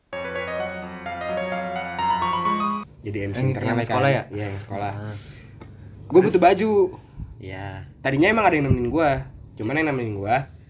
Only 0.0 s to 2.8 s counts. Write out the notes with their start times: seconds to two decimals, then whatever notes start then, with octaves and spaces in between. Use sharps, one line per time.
0.13 F2 C#5
0.25 B4
0.36 F2 C#5
0.48 D#5
0.59 F#3 F#5
0.82 F2
1.05 F2 F5
1.21 D#5
1.29 F#3
1.37 C#5
1.52 F2 F5
1.75 F2 F#5
1.99 F#2 A#5
2.10 B5
2.21 F3 C#6
2.33 B5
2.45 G#3 C#6
2.60 D#6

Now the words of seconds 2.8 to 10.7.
jadi MC Yang- internal yang sekolah ya? Iya yang sekolah Ah. gue butuh baju Ya. tadinya emang ada yang nemenin gue cuman yang nemenin gue